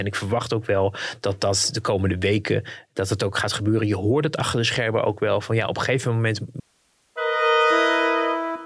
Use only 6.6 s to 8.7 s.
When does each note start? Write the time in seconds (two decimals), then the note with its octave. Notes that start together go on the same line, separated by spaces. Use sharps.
7.18 A#4 B4 D#5
7.71 E4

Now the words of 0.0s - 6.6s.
En ik verwacht ook wel dat dat de komende weken, dat het ook gaat gebeuren. Je hoort het achter de schermen ook wel van ja, op een gegeven moment